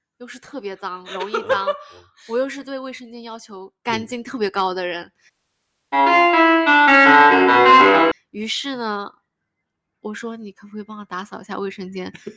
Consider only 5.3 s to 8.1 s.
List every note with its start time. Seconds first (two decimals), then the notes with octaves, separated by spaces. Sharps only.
5.93 C#3
6.06 F4
6.33 E4
6.66 D4
6.87 C#4
7.06 D3
7.30 F#2
7.48 B2
7.65 C4
7.80 G2
7.94 E3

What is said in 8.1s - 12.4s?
于是呢，我说你可不可以帮我打扫一下卫生间，